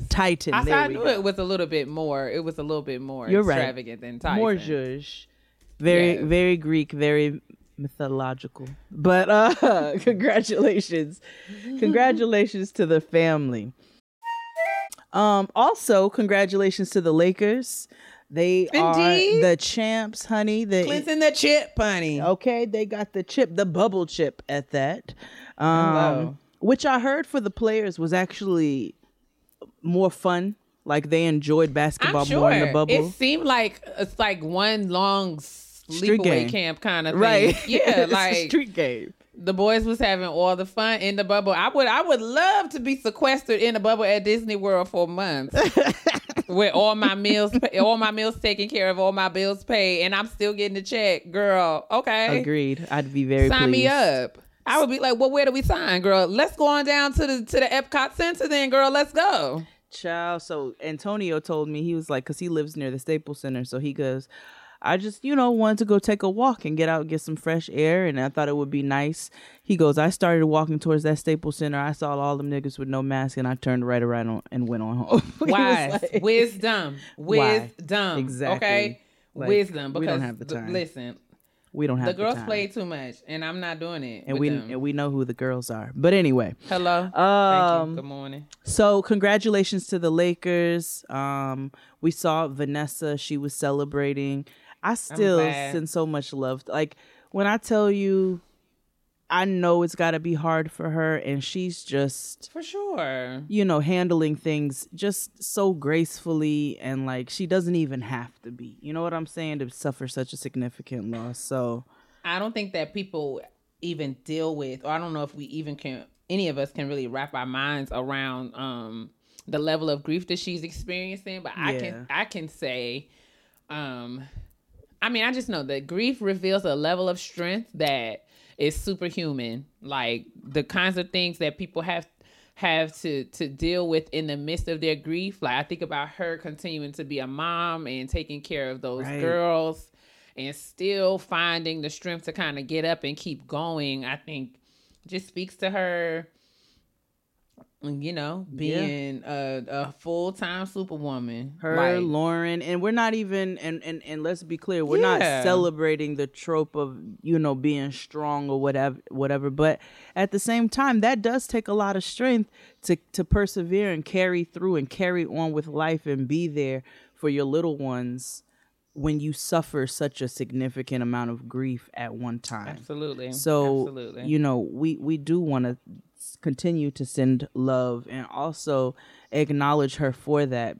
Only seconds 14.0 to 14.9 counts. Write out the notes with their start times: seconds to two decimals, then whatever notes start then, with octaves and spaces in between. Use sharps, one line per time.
14.24 A#5
14.57 E5
14.66 G5